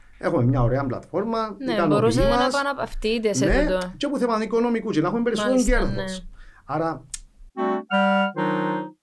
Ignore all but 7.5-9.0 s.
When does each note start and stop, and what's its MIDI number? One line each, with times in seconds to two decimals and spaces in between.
7.57 7.78 55
7.57 7.78 57
7.57 7.78 60
7.57 7.78 62
7.57 7.78 66
7.91 8.25 55
7.91 8.25 78
7.91 8.25 89
8.36 8.86 51
8.36 8.86 54
8.36 8.86 62
8.36 8.86 63
8.36 8.86 65
8.36 8.86 72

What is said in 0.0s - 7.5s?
έχουμε μια ωραία πλατφόρμα. Ναι, ικανοποιεί μπορούσατε να μας. επαναπαυτείτε σε Ναι, τούτο. και από θέμα οικονομικού και να έχουμε περισσότερο Μάλιστα, κέρδο. ναι. Άρα,